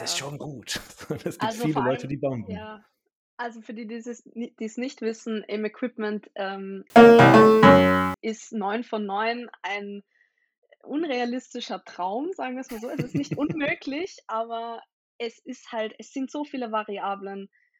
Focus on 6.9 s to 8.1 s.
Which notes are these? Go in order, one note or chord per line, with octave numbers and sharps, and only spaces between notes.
A#3
C2
A3
F#2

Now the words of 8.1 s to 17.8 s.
ist 9 von 9 ein unrealistischer Traum, sagen wir es mal so. Es ist nicht unmöglich, aber es ist halt, es sind so viele Variablen